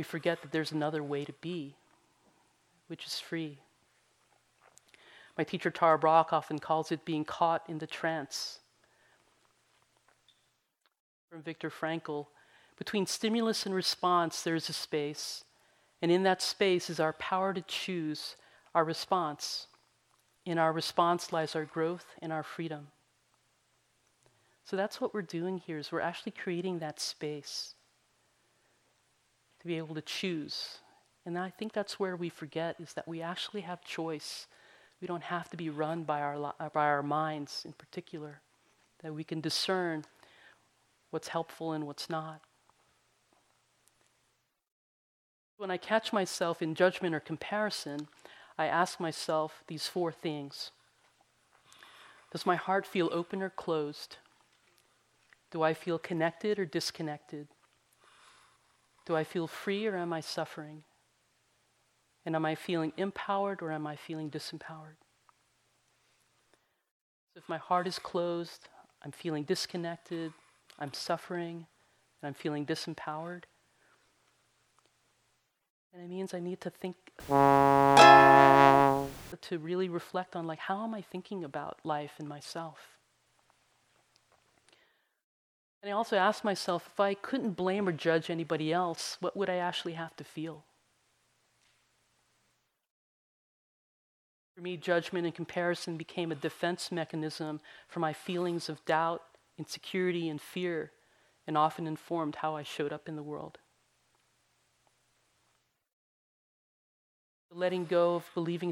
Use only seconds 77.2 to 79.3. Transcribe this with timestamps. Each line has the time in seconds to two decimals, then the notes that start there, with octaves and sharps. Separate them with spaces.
77.31 C#3
77.97 F4 E5 G#5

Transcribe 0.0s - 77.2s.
we forget that there's another way to be, which is free. My teacher Tara Brach often calls it being caught in the trance. From Viktor Frankl, between stimulus and response, there is a space, and in that space is our power to choose our response. In our response lies our growth and our freedom. So that's what we're doing here is we're actually creating that space to be able to choose. And I think that's where we forget is that we actually have choice we don't have to be run by our, uh, by our minds in particular, that we can discern what's helpful and what's not. When I catch myself in judgment or comparison, I ask myself these four things Does my heart feel open or closed? Do I feel connected or disconnected? Do I feel free or am I suffering? And am I feeling empowered or am I feeling disempowered? So if my heart is closed, I'm feeling disconnected, I'm suffering, and I'm feeling disempowered. And it means I need to think,